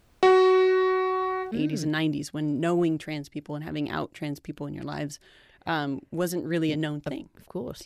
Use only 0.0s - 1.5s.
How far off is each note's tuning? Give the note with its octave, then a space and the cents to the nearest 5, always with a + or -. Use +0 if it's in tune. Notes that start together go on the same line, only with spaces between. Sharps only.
F#4 +15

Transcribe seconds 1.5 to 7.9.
80s Mm. and 90s when knowing trans people and having out trans people in your lives um, wasn't really a known thing Of course.